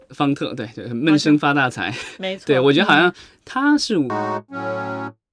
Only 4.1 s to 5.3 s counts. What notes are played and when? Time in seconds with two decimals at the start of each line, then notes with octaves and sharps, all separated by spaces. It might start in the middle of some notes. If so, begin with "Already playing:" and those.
Already playing: A2 G#3 D#4 F#4
4.51 A2 F#3 C#4